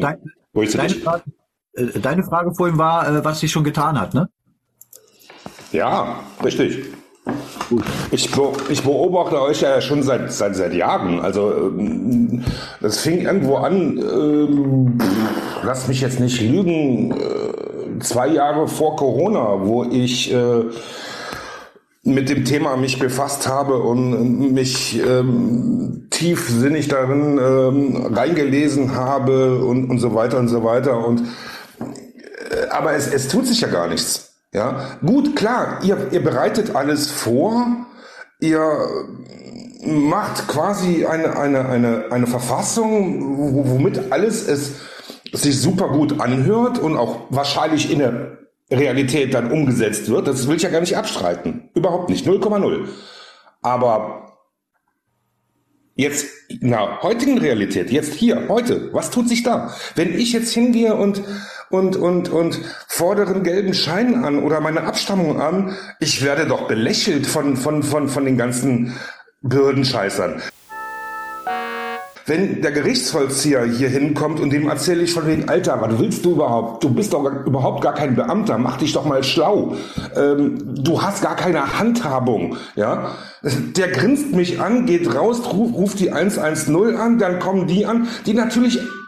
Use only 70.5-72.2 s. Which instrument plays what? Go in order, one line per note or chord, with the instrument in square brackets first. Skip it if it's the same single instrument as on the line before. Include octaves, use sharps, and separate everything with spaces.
[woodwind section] C2 E6 [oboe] A5
[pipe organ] A#3 [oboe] C#5 [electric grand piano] F#5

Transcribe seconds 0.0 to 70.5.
dein, Grüße deine, dich. Frage, äh, deine Frage vorhin war, äh, was sich schon getan hat, ne? Ja, richtig. Ich, ich beobachte euch ja schon seit, seit, seit Jahren. Also ähm, das fing irgendwo an, ähm, lasst mich jetzt nicht lügen, äh, zwei Jahre vor Corona, wo ich äh, mit dem Thema mich befasst habe und ähm, mich ähm, tiefsinnig darin ähm, reingelesen habe und, und so weiter und so weiter. Und äh, aber es, es tut sich ja gar nichts. Ja, gut, klar, ihr, ihr bereitet alles vor, ihr macht quasi eine, eine, eine, eine Verfassung, wo- womit alles es sich super gut anhört und auch wahrscheinlich in der Realität dann umgesetzt wird. Das will ich ja gar nicht abstreiten. Überhaupt nicht. 0,0. Aber jetzt der heutigen Realität, jetzt hier, heute, was tut sich da? Wenn ich jetzt hingehe und und und und fordere einen gelben Schein an oder meine Abstammung an, ich werde doch belächelt von von von von den ganzen Bürdenscheißern.